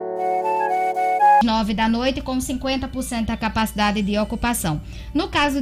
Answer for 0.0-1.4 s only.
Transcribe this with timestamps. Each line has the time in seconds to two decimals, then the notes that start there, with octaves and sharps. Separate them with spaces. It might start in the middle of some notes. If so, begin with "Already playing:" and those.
Already playing: A2 F#3
0.18 F#5
0.43 A5
0.60 G#5
0.68 F#5
0.94 F#5
1.20 F#3 G#5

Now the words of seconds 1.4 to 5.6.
9 da noite com 50% da capacidade de ocupação. No caso